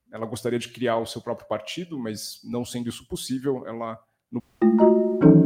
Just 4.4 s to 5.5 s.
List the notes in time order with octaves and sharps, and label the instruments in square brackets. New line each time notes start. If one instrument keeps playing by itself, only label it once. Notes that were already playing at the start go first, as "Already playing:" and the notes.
[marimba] G#3 A3 E4 F4
F4 F#4 D#5 A#5
D#3 E3 F#3 C#4 D#4 A4